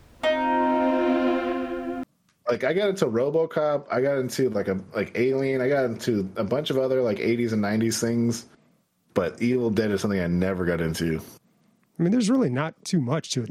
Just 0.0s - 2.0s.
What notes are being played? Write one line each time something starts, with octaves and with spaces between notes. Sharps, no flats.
C4 D#4 F4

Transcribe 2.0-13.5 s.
Like I got into RoboCop, I got into like a like Alien, I got into a bunch of other like 80s and 90s things, but Evil Dead is something I never got into. I mean, there's really not too much to it.